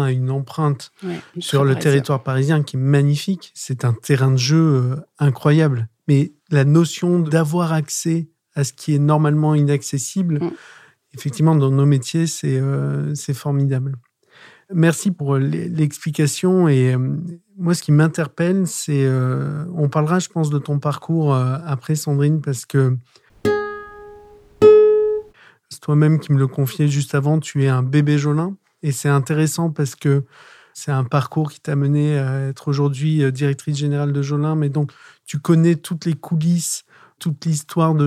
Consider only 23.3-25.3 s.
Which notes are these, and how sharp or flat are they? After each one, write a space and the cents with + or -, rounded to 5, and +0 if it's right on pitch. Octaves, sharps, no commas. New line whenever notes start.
G#4 -5
G#4 +45